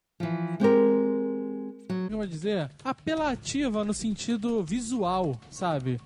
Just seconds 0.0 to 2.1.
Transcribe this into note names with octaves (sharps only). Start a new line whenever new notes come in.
E3 F3
G#3 C4 G4 A#4
F#3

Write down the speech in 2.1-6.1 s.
que eu vou dizer? Apelativa no sentido visual, sabe?